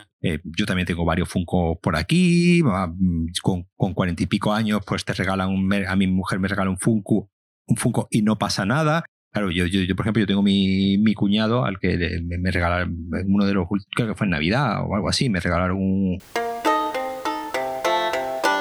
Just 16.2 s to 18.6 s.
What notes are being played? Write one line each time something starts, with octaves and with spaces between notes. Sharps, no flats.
A#3
D#4 A4 D#5
C4
D#4 A4
C3
F3 A3
C3
G3 D4